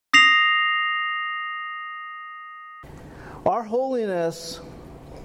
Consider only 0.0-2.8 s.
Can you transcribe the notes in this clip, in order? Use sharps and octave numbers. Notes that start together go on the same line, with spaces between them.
D#6 A#6 C7 F7